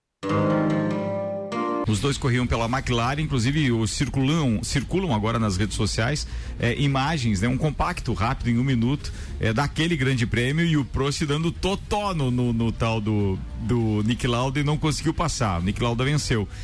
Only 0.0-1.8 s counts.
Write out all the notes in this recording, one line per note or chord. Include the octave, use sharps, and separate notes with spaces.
G2
G#2 D#3 G3 C4 D#4 A#4
F3
F3
G3
A#3 D4 F4